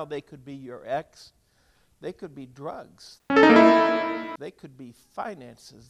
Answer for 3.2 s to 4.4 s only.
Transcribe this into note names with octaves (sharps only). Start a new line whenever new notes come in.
C#4
A4
D#4
A#3
E4